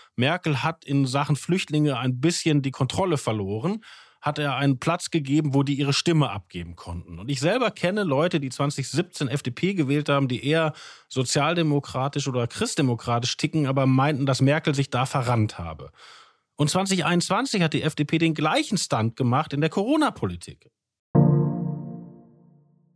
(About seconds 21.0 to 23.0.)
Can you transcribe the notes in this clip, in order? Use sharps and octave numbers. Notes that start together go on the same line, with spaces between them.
D3 F3 A#3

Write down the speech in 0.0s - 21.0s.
Merkel hat in Sachen Flüchtlinge ein bisschen die Kontrolle verloren, hat er einen Platz gegeben, wo die ihre Stimme abgeben konnten. Und ich selber kenne Leute, die 2017 FDP gewählt haben, die eher sozialdemokratisch oder christdemokratisch ticken, aber meinten, dass Merkel sich da verrannt habe. Und 2021 hat die FDP den gleichen Stand gemacht in der Corona-Politik